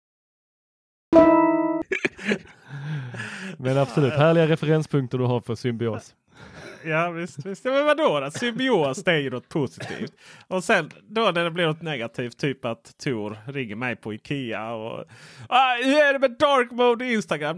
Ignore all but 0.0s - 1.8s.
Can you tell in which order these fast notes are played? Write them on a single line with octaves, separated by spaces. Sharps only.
E4 E5 D#4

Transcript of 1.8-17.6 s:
Men absolut, härliga referenspunkter du har för symbios. Ja visst, visst. men vadå? Symbios det är ju något positivt. Och sen då när det blir något negativt, typ att Tor ringer mig på Ikea och ah, hur är det med dark mode i Instagram?